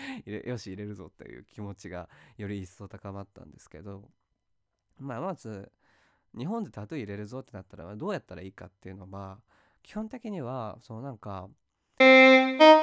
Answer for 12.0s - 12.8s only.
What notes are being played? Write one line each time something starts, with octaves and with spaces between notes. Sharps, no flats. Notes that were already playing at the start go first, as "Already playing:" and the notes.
Already playing: C4
D#4